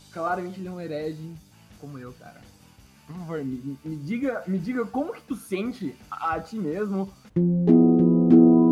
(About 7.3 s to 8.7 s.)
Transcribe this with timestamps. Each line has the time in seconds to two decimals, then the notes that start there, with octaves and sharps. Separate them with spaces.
7.36 F3
7.67 B3 E4 G#4
7.99 F3
8.31 B3 E4 G#4